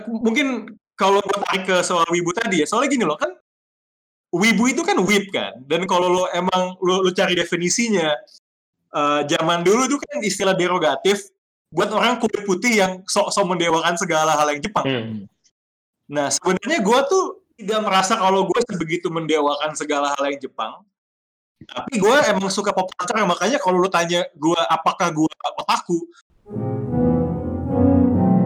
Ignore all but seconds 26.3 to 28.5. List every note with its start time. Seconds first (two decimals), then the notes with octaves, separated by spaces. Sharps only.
26.49 A2 C3 F3 G#3
26.89 F1 D2 E3 F3 B3
27.33 F1 C3
27.69 F1 F#2 A#3 B3 C#4
28.12 B2 D#3 E3 F#3 A3 C4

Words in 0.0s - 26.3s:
mungkin kalau gue tarik ke soal wibu tadi ya soalnya gini loh kan wibu itu kan whip kan dan kalau lo emang lo, lo cari definisinya eh, zaman dulu itu kan istilah derogatif buat orang kulit putih yang sok-sok mendewakan segala hal yang Jepang Hmm. Nah, sebenarnya gue tuh tidak merasa kalau gue sebegitu mendewakan segala hal yang Jepang. Tapi gue emang suka pop culture, makanya kalau lu tanya gue apakah gue otaku,